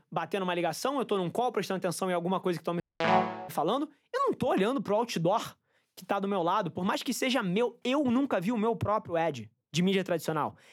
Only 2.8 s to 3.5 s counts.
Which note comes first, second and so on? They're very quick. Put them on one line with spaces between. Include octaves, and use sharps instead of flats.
E3 A2 F#3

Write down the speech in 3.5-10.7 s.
falando. Eu não tô olhando pro outdoor que tá do meu lado, por mais que seja meu, eu nunca vi o meu próprio ad de mídia tradicional.